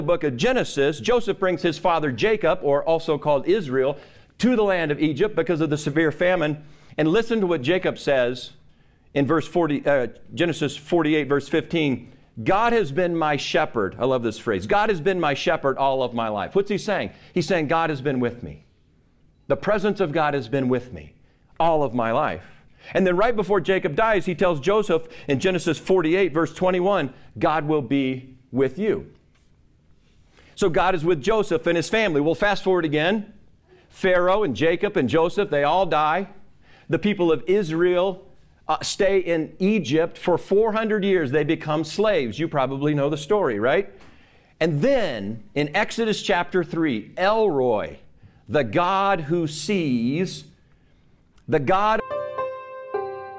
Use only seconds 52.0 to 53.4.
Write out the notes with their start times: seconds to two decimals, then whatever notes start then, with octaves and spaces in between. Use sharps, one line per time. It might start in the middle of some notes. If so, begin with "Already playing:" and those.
Already playing: C5
52.11 D5
52.38 C5
52.94 G4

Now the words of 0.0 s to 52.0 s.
book of Genesis, Joseph brings his father Jacob, or also called Israel, to the land of Egypt because of the severe famine. And listen to what Jacob says in verse 40, uh, Genesis 48, verse 15, God has been my shepherd. I love this phrase. God has been my shepherd all of my life. What's he saying? He's saying, God has been with me. The presence of God has been with me all of my life. And then right before Jacob dies, he tells Joseph in Genesis 48, verse 21, God will be with you. So God is with Joseph and his family. We'll fast forward again. Pharaoh and Jacob and Joseph, they all die. The people of Israel uh, stay in Egypt for 400 years. They become slaves. You probably know the story, right? And then in Exodus chapter 3, El Roi, the God who sees, the God